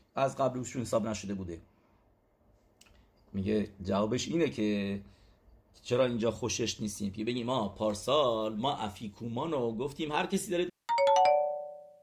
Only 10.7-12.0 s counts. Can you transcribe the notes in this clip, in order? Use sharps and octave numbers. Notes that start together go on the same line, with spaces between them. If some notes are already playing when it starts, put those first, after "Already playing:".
A#5
C#5
A5
F#5
D5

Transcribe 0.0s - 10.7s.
از قبل اوشون حساب نشده بوده. میگه جوابش اینه که چرا اینجا خوشش نیستیم؟ که بگیم ما پارسال ما افیکومان رو گفتیم هر کسی دارید